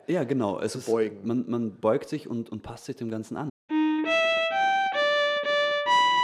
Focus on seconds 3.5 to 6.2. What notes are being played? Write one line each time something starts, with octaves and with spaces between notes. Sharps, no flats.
D#4
E5
G5
D5
D5
B5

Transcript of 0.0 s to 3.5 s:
ja, genau. Es ist, beugen. Man, man beugt sich und, und passt sich dem Ganzen an.